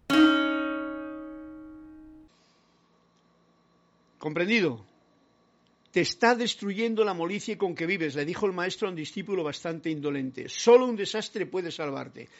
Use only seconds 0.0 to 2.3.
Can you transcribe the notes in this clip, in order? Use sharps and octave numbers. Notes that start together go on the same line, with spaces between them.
C#4 D#4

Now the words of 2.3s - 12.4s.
¿Comprendido? Te está destruyendo la molicie con que vives, le dijo el maestro a un discípulo bastante indolente. Solo un desastre puede salvarte.